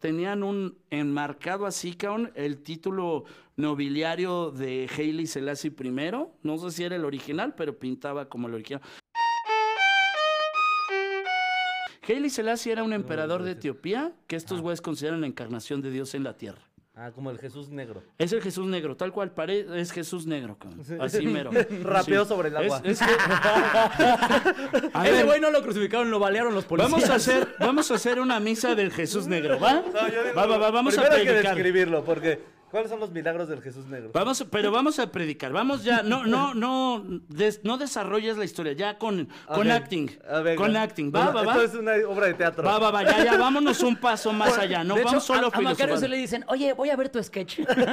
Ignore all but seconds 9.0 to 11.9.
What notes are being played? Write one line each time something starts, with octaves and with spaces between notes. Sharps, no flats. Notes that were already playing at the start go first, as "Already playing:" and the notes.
A#5
A4
G5
D#5
D#6
G4
F#5